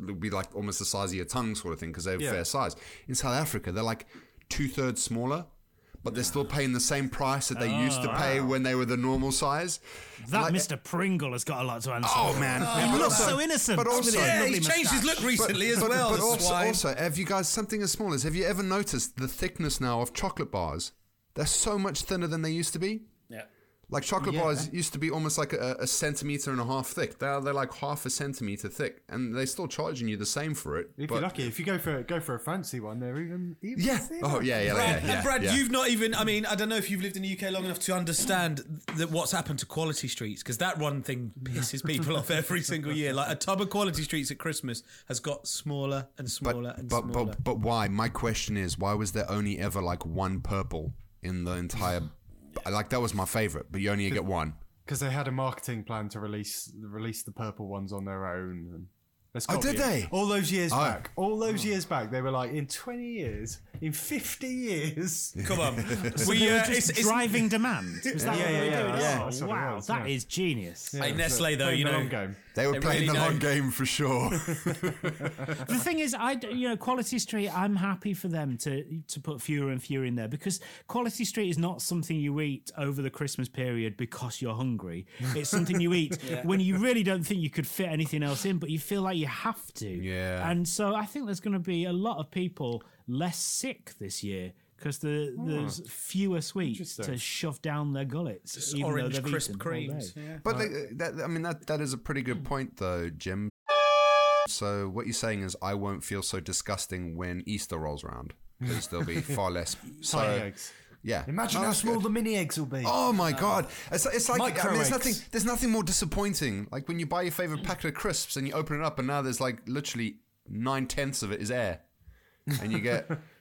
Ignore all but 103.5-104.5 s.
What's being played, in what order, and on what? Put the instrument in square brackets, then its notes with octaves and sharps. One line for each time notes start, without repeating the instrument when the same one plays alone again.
[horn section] D5 G#5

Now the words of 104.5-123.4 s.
So what you're saying is, I won't feel so disgusting when Easter rolls around because there'll be far less. So, eggs. Yeah. Imagine Oh, how small good. the mini eggs will be. Oh my god! It's, it's like I mean, there's nothing. There's nothing more disappointing. Like when you buy your favorite packet of crisps and you open it up, and now there's like literally nine tenths of it is air, and you get